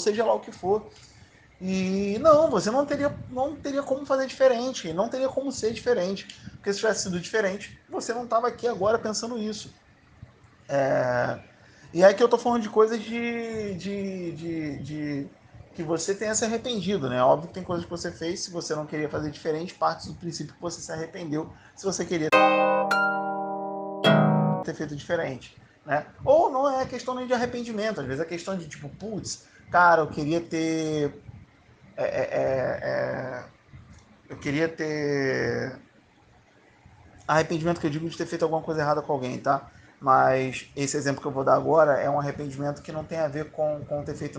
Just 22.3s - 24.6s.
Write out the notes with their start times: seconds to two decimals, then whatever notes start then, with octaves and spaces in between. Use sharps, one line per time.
22.32 D#3 G3 D#4 C5 D#5 F#5
22.91 F6
24.04 B2 D#3 F#3 G#3 E5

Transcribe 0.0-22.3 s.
seja lá o que for. E não, você não teria, não teria como fazer diferente, não teria como ser diferente. Porque se tivesse sido diferente, você não estava aqui agora pensando isso. É... E é que eu tô falando de coisas de, de, de, de, que você tenha se arrependido, né? Óbvio que tem coisas que você fez, se você não queria fazer diferente, parte do princípio que você se arrependeu se você queria